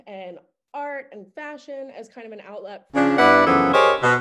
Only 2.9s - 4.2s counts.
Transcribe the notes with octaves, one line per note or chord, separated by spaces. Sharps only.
C#3 F3 D4
G2 B3 E4 B4 D5 F#5
F#2 C#3 E3 F3 B3 A4
G4 G#4 A#4 C5 C#5 D#5
B2